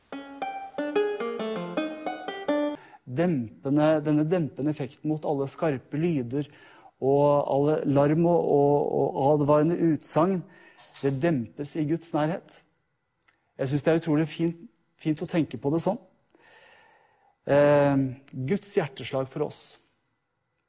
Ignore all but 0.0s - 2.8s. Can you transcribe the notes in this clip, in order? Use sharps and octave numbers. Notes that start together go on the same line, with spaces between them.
C#4
G5
D4
G#4
A#3
A3
F3
D#4
F#5
G4
D4